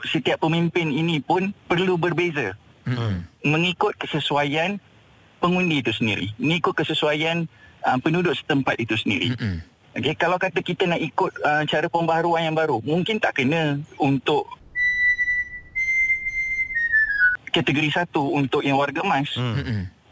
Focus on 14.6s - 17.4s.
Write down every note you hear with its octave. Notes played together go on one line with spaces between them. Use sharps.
B6
C7
C7
A#6
A6
G#6
F#6